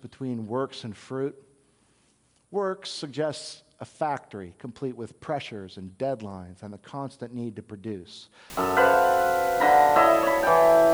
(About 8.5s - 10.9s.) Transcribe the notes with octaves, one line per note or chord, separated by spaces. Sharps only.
F#2 A4
B4 C5 F5 F#5
D3 A#5 B5
E4 A4 C#5 D#5
C#5 B5
E3 G5